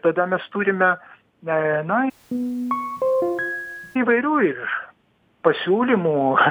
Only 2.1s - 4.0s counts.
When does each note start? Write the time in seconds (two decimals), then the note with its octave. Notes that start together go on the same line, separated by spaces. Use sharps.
2.31 B3
2.71 C#6
3.02 C5
3.22 F4
3.39 G#6